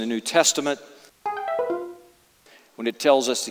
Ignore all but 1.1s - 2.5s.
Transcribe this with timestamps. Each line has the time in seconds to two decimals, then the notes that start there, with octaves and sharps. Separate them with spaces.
1.26 G#4
1.37 G5
1.48 E5
1.59 B4
1.70 F4